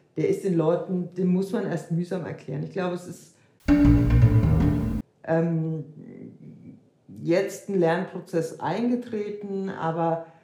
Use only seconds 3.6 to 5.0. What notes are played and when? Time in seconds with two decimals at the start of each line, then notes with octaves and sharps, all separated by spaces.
3.68 D4
3.85 A#1
4.10 A#2
4.22 A2
4.43 D#2
4.60 A3 D4